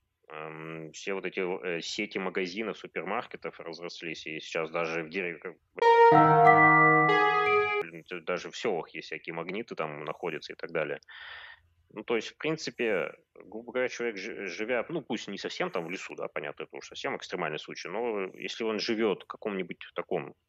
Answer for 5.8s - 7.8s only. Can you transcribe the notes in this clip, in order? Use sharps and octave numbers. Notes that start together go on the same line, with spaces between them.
A#4
D#3 F5 F#5 E6
F#5 D6 B6
G#4
D7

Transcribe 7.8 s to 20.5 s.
даже в селах есть всякие магниты там находятся и так далее. Ну, то есть, в принципе, грубо говоря, человек, живя, ну, пусть не совсем там в лесу, да, понятно, это уж совсем экстремальный случай, но если он живет в каком-нибудь таком